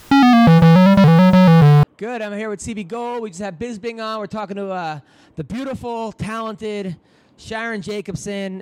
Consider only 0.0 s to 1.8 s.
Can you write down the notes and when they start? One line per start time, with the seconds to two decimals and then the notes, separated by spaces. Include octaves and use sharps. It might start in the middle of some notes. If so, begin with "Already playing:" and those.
0.11 C#4
0.23 B3
0.33 A#3
0.47 E3
0.62 E3
0.76 F#3
0.86 G3
0.97 G3
1.04 D3
1.08 E3
1.19 F#3
1.33 F#3
1.48 E3
1.62 D3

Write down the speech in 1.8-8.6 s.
Good. I'm here with CB Gold. We just had Bisping on. We're talking to uh, the beautiful, talented Sharon Jacobson.